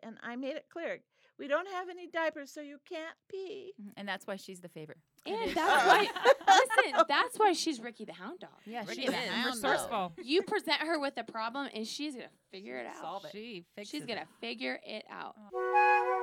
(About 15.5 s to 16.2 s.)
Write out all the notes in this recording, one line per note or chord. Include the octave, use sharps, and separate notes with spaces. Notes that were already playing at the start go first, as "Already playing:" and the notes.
F#4 B4
G#5